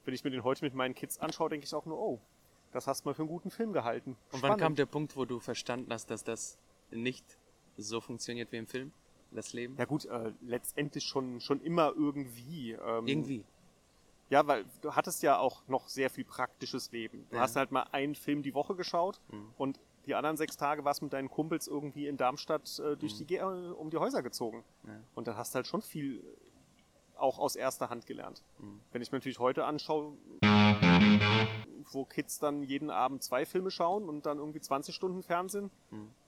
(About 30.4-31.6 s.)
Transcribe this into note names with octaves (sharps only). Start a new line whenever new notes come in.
G#2
F2
G#2
G#2
A2